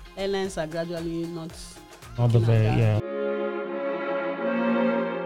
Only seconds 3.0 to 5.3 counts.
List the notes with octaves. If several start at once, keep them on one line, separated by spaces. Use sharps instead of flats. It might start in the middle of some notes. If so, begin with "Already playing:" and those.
Already playing: G#3 C#4 F4
F3 G#3 C#4 E4
F3 A#3 C#4 G4 C5